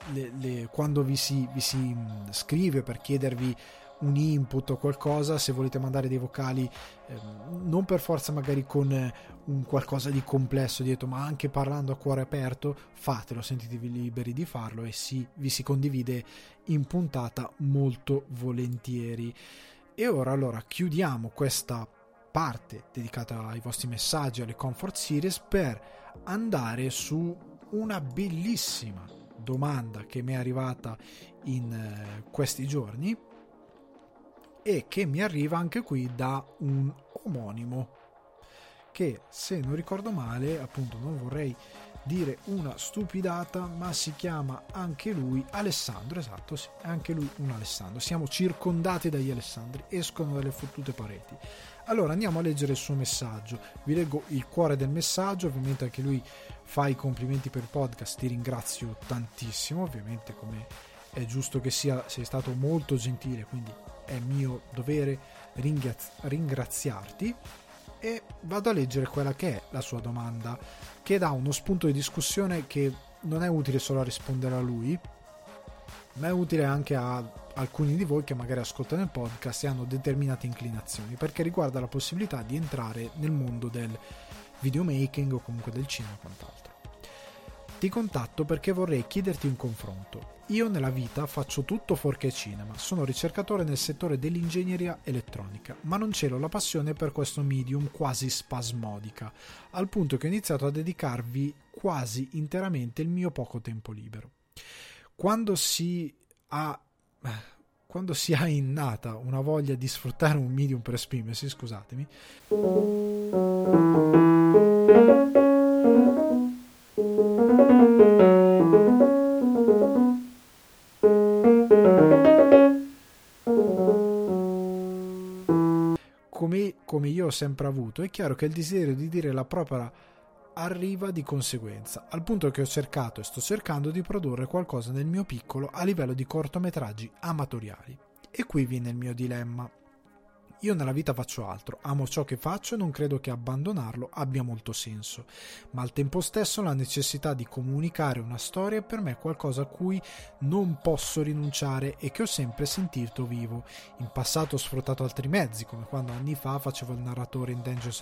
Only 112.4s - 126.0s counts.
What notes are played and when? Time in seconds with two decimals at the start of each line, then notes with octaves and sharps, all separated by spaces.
112.51 G#3
112.63 F#3
112.75 G#3
113.33 F#3
113.65 F#3
113.73 E3
113.94 D#3
114.13 E3
114.54 G#3
114.88 G#3
114.95 A#3
115.08 C#4
115.35 C#4
115.84 A#3
115.95 B3
116.06 C#4
116.17 D#4
116.30 B3
116.97 G#3
117.18 G#3
117.38 A#3
117.49 B3
117.59 C#4
117.69 B3
117.79 A#3
117.99 G#3
118.19 F#3
118.60 E3
118.73 G#3
118.87 B3
119.00 C#4
119.41 B3
119.55 A#3
119.68 G#3
119.81 C#4
119.95 B3
121.03 G#3
121.44 A#3
121.71 G#3
121.85 F#3
121.98 D#3
122.11 C#4
122.25 D#4
122.38 C#4
122.52 C#4
123.47 A#3
123.57 G#3
123.67 F#3
123.77 F#3
123.87 G#3
124.28 F#3
125.49 E3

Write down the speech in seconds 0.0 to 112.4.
le, le, quando vi si, vi si scrive per chiedervi un input o qualcosa, se volete mandare dei vocali, eh, non per forza magari con eh, un qualcosa di complesso dietro, ma anche parlando a cuore aperto, fatelo, sentitevi liberi di farlo e si, vi si condivide in puntata molto volentieri. E ora allora chiudiamo questa parte dedicata ai vostri messaggi, alle comfort series, per andare su una bellissima domanda che mi è arrivata in eh, questi giorni e che mi arriva anche qui da un omonimo che se non ricordo male, appunto non vorrei dire una stupidata, ma si chiama anche lui Alessandro, esatto, sì, anche lui un Alessandro. Siamo circondati dagli Alessandri, escono dalle fottute pareti. Allora andiamo a leggere il suo messaggio. Vi leggo il cuore del messaggio, ovviamente anche lui fa i complimenti per il podcast, ti ringrazio tantissimo, ovviamente come è giusto che sia, sei stato molto gentile, quindi è mio dovere ringraziarti e vado a leggere quella che è la sua domanda, che dà uno spunto di discussione che non è utile solo a rispondere a lui, ma è utile anche a alcuni di voi che magari ascoltano il podcast e hanno determinate inclinazioni, perché riguarda la possibilità di entrare nel mondo del videomaking o comunque del cinema e quant'altro. Ti contatto perché vorrei chiederti un confronto. Io nella vita faccio tutto fuorché cinema, sono ricercatore nel settore dell'ingegneria elettronica, ma non celo la passione per questo medium quasi spasmodica, al punto che ho iniziato a dedicarvi quasi interamente il mio poco tempo libero. Quando si ha quando si ha innata una voglia di sfruttare un medium per esprimersi, scusatemi,